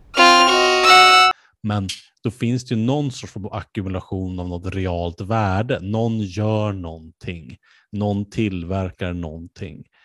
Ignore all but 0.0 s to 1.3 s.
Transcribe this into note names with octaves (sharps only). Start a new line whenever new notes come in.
C4 F4 F6
F#4 D#5
F#5 E6